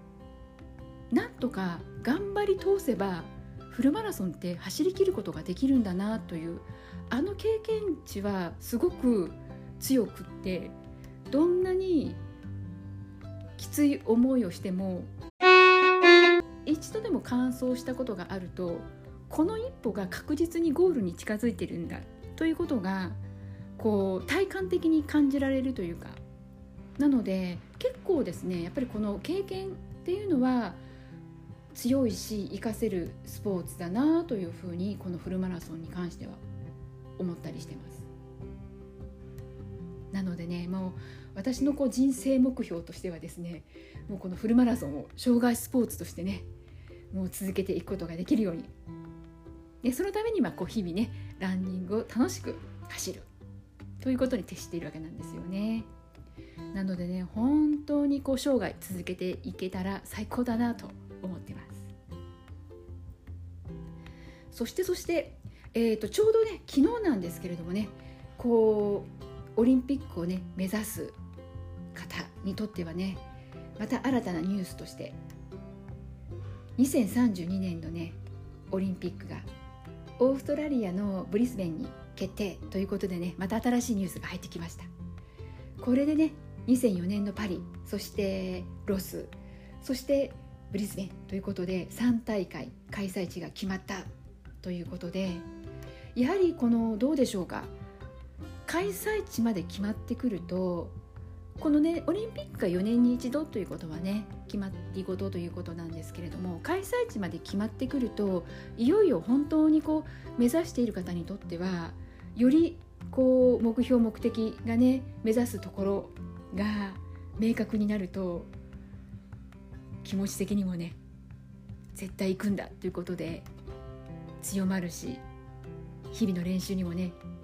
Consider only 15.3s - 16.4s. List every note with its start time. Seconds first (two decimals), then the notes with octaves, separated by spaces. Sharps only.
15.42 F#4
16.03 F4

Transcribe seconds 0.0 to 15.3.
なんとか頑張り通せばフルマラソンって走りきることができるんだなというあの経験値はすごく強くってどんなにきつい思いをしても